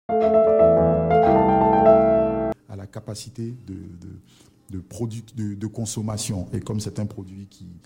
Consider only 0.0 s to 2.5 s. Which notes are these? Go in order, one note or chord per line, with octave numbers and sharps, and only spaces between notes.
A3 F5
E5
A3
E5
A3 D5
E2 E5
E2
E2
A3 F5
C2 G5
A5
C2
G5
A3 A5
A3 G5
E5